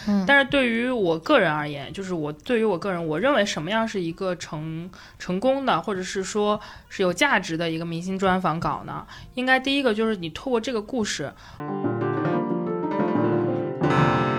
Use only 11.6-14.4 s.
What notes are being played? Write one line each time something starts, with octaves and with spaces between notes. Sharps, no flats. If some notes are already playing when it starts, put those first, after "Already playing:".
Already playing: D3
G3
A#2
D3 G4
D#3 D4
F3
G3 A#3
F3
A4
D#4
G3
F3 A3
G3
A#2 D#3
D3
F4
C4
C3
F2 D3
C3
F2 A#2
G3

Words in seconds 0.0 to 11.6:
嗯，但是对于我个人而言，就是我对于我个人，我认为什么样是一个成成功的或者是说是有价值的一个明星专访稿呢？应该第一个就是你透过这个故事。